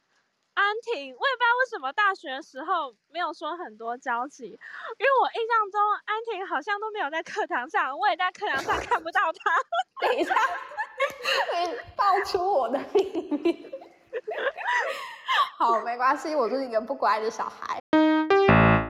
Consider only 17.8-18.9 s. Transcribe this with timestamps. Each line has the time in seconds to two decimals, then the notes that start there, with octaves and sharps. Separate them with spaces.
17.93 D#4
18.30 G4
18.48 A1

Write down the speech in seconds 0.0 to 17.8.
安婷，我也不知道为什么大学的时候没有说很多交集，因为我印象中安婷好像都没有在课堂上，我也在课堂上看不到她。等一下，你爆出我的秘密。好，没关系，我就是一个不乖的小孩。